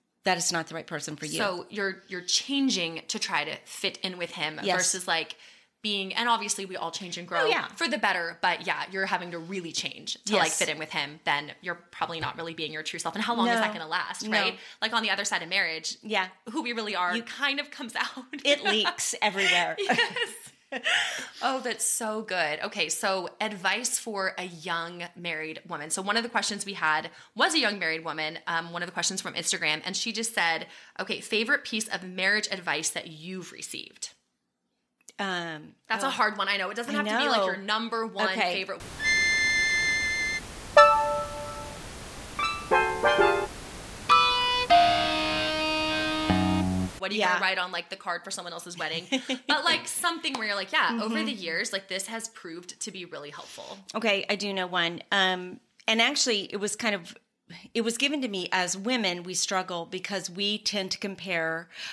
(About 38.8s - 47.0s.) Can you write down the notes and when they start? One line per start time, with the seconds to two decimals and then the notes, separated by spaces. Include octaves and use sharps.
39.01 A6 C7
40.77 D5 A5 E6
42.39 D6 E6
42.71 F#4 A4 C5 G#5
43.03 A#4 D5 G5 G#5 C6
43.18 F4 G4 G#4 F5 A5
44.10 B4 D6 E6
44.70 D#4 F5 F#5
46.30 F#2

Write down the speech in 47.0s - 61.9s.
What are you yeah. gonna write on like the card for someone else's wedding? but like something where you're like, yeah, over Mm-hmm. the years, like this has proved to be really helpful. okay, I do know one. Um, and actually, it was kind of, it was given to me as women. We struggle because we tend to compare